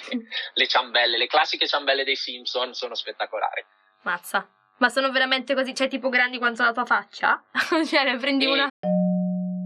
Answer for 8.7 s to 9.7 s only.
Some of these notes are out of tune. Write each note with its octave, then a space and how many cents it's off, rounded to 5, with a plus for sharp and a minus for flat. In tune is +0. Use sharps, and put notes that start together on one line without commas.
F#3 -25 D#5 -30